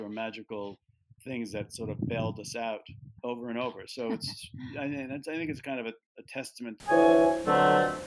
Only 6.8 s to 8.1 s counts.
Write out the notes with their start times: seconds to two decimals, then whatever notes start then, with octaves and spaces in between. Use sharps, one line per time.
6.88 D2 E3 F3 C#5 G#5
7.46 B2 D3 F3 F#3 A3 C4